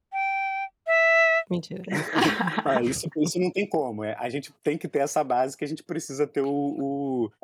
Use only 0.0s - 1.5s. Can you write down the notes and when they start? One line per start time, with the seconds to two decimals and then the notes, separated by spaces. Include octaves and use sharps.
0.13 G5
0.87 E5